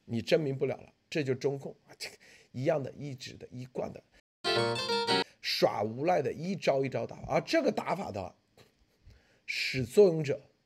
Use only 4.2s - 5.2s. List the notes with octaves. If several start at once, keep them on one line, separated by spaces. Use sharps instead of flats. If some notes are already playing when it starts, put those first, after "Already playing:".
F4 G4 A4 E5
A#2 C#6
C5 A5
A#4 A5
F#3 C#4 F#4 G4 A#4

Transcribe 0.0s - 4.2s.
你证明不了了，这就中共啊，这个一样的，一直的，一贯的